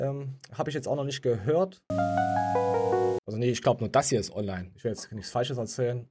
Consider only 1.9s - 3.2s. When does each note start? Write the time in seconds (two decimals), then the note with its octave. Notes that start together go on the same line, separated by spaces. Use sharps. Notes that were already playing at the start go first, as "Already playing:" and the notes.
Already playing: G#2 F#3 C#4 D#5
1.98 F5
2.17 F#5
2.36 G#5
2.55 B4
2.74 A#4
2.93 F#4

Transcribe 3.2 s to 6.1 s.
Also nee, ich glaube nur das hier ist online. Ich will jetzt nichts Falsches erzählen.